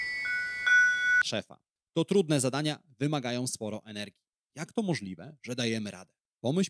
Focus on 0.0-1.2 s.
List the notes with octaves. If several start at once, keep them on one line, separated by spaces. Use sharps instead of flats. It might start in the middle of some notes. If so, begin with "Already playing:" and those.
Already playing: B6 C#7
F#6
F#6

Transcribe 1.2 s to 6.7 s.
szefa. To trudne zadania wymagają sporo energii. Jak to możliwe, że dajemy radę? Pomyśl